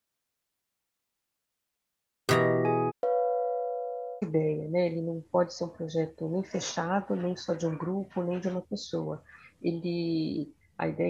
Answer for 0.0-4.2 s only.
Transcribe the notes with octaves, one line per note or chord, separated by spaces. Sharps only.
B2 E3 G4 D#5 A#5
G#4 G#5
B4 C#5 F5